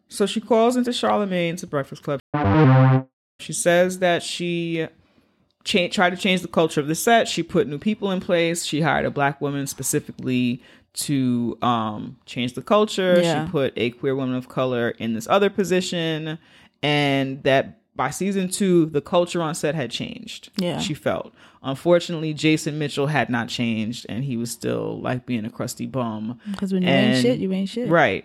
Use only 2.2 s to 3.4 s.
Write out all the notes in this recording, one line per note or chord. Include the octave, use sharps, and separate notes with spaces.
D3
G2
D#3
C3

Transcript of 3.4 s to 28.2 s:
She says that she cha- tried to change the culture of the set. She put new people in place. She hired a black woman specifically to um, change the culture. Yeah. She put a queer woman of color in this other position, and that by season two, the culture on set had changed. Yeah. she felt. Unfortunately, Jason Mitchell had not changed, and he was still like being a crusty bum. Because when you And- ain't shit, you ain't shit. Right.